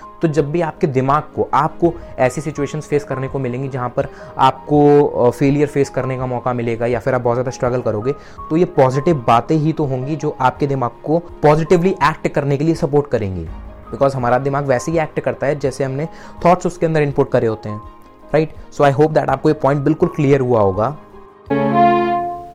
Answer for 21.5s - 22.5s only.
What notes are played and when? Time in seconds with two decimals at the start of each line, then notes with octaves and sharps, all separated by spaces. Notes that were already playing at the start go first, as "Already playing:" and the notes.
Already playing: C#3 A3 C#4
21.74 F4